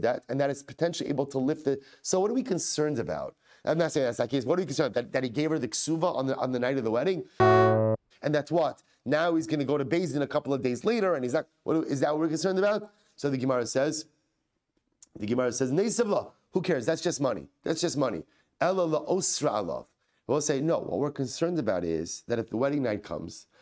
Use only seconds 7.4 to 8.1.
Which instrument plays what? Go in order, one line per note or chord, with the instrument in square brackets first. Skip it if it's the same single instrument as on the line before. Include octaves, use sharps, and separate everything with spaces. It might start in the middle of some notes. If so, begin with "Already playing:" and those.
Already playing: [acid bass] A2 [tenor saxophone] F#4